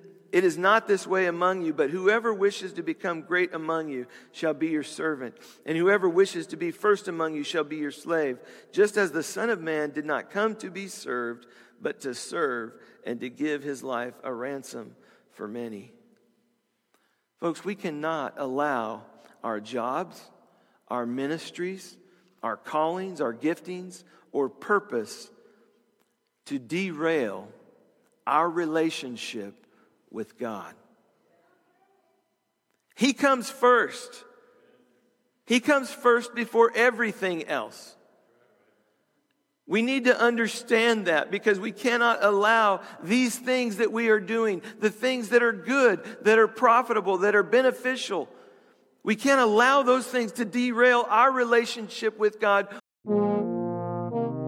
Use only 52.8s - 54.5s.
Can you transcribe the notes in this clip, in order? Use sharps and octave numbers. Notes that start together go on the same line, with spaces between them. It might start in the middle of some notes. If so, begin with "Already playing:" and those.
A#2 F3 G#3
C3 D#3 A#3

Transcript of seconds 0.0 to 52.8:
it is not this way among you, but whoever wishes to become great among you shall be your servant, and whoever wishes to be first among you shall be your slave, just as the Son of Man did not come to be served, but to serve and to give his life a ransom for many. Folks, we cannot allow our jobs, our ministries, our callings, our giftings, or purpose to derail our relationship with God. He comes first. He comes first before everything else. We need to understand that because we cannot allow these things that we are doing, the things that are good, that are profitable, that are beneficial, we can't allow those things to derail our relationship with God